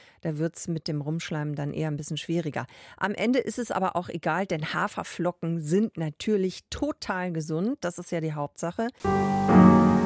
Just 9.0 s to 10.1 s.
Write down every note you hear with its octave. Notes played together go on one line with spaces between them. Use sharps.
G1 G4
F#2 D#3 F#3 A#3 G#4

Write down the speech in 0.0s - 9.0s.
Da wird's mit dem Rumschleimen dann eher ein bisschen schwieriger. Am Ende ist es aber auch egal, denn Haferflocken sind natürlich total gesund. Das ist ja die Hauptsache.